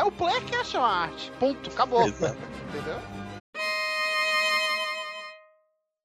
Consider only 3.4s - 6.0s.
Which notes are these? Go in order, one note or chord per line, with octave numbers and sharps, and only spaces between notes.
D#5 C6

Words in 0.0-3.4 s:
É o Playercast é uma arte. Ponto, acabou. Exato. Entendeu?